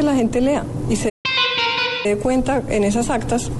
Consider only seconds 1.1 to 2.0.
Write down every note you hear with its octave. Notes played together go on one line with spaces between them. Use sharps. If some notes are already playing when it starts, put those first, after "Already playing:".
C5
B4
A#4
B4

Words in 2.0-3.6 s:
dé cuenta en esas actas,